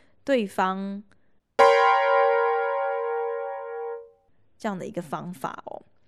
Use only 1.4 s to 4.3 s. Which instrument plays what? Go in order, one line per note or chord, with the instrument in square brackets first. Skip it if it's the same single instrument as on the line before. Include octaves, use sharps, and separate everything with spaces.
[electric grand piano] A#4 C#5 G5 B5 C6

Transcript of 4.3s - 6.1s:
这样的一个方法哦，